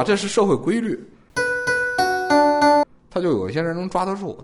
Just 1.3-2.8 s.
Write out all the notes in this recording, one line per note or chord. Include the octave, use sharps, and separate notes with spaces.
B4
B4
F#4
D4
D4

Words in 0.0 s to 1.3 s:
这是社会规律，